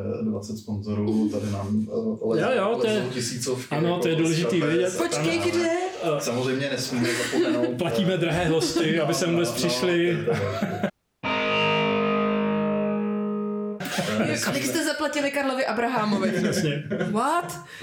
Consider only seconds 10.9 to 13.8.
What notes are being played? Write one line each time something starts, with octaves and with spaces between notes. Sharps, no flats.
G#3 A#4